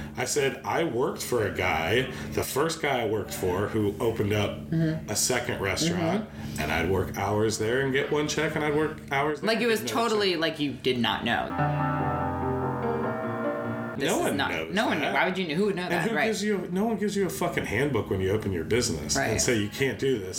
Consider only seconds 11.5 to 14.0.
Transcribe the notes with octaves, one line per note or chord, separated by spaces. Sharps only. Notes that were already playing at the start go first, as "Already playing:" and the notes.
Already playing: F2 D4
D3
F2
F1
F2
C3
F1
A#3
A#1
A#2
D4
A#2